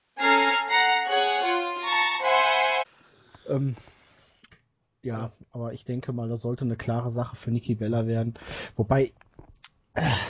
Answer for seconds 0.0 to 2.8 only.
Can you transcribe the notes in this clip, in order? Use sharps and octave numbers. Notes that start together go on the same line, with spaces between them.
C#4 A4 G#5 A#5 F6 C7
F#5 A#5 C7
G#4 C#5 F#5 F#6
F4
A5 A#5 C#6 A6
C5 E5 F#5 G#5 B5 C6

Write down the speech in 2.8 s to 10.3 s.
Ähm, ja, aber ich denke mal, das sollte eine klare Sache für Nikki Bella werden. Wobei, äh,